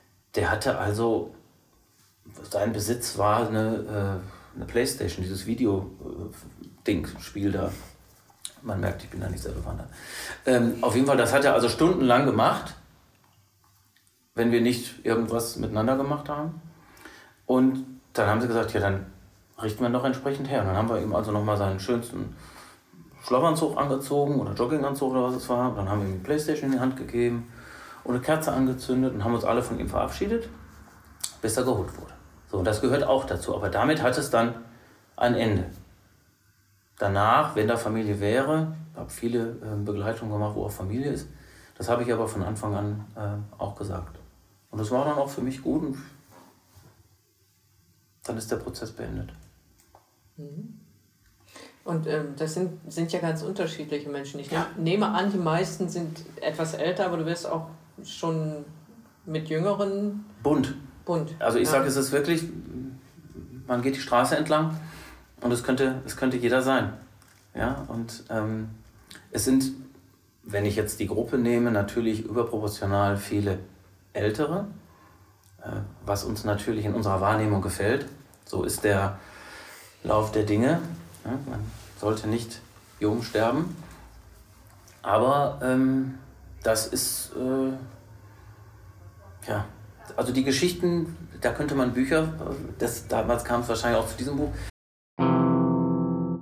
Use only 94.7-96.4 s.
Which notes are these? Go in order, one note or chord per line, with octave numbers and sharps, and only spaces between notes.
F2 C3 E3